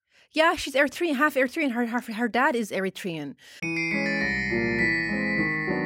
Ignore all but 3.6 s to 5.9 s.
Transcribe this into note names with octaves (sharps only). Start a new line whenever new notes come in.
E3 C#7 D#7
C7 D7
G#3 C#4 B6 C#7
A6
C2 A#6
A#2 F3 A#3
E3 B6
G#3 C4
D#3
F#3 B3 D4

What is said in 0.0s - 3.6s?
Ja, she's Eritrean, half Eritrean. Haar, haar, haar dad is Eritrean.